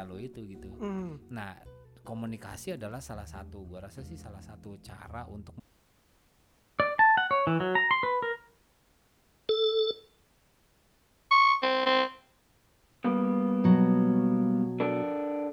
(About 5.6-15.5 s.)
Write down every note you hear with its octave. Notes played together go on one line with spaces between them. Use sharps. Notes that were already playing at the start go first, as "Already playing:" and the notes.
D5
A5
F#5
C#5
E3
F#3
A#5
C6
B4
A#4
A4
C#6
C4
C4
G3 A#3 B3
B2 F#3
D4 A4 A#4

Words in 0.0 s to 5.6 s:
lo itu gitu Mhm. nah komunikasi adalah salah satu. Gua rasa sih salah satu cara untuk